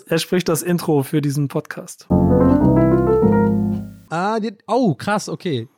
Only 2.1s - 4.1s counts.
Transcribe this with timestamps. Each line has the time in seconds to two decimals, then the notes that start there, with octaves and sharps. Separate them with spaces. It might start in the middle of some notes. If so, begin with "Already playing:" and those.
Already playing: F#1 F2 C#3 F3
2.30 B3
2.40 C4
2.50 D4
2.60 C2 C3 E3 D#4
2.76 E4
2.91 F4
3.07 A4
3.22 G#1 G#2 F3 A#4
3.32 A#4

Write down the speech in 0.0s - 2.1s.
das, er spricht das Intro für diesen Podcast.